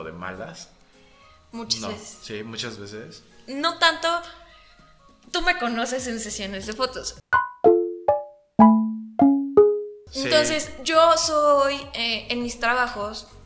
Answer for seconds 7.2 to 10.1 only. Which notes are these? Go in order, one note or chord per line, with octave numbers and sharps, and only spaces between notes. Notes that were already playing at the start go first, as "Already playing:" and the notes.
B5 C6 F#6
F4 A4 F5
D5 G#5
A3 G#5 B5
C#4 F5
G#4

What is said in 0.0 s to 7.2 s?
de malas? Muchas no. veces. Sí, muchas veces. No tanto. Tú me conoces en sesiones de fotos.